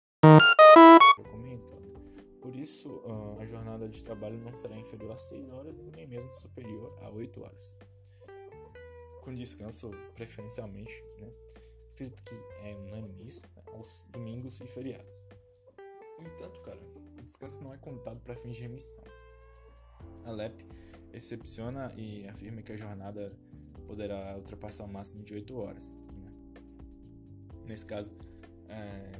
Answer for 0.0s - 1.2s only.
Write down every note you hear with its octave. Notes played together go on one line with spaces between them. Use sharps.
D#3
F6
D#5
E4
C#6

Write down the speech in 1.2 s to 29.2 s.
já comentou. Né? Por isso, a jornada de trabalho não será inferior a 6 horas nem mesmo superior a 8 horas. Com descanso, preferencialmente, né? acredito que é unânime isso, né? aos domingos e feriados. No entanto, cara, o descanso não é contado para fins de remissão. A LEP excepciona e afirma que a jornada poderá ultrapassar o máximo de 8 horas. Né? Nesse caso, é,